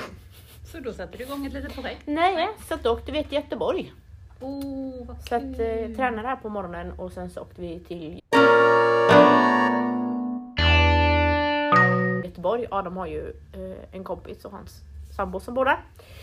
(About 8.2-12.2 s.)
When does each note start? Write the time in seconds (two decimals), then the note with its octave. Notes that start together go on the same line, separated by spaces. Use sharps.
8.33 A#2 C#4 A#4 C#5 D5 A#5
9.09 A3 B3 D4
10.58 E2 D4
11.72 B2 F#3 A#6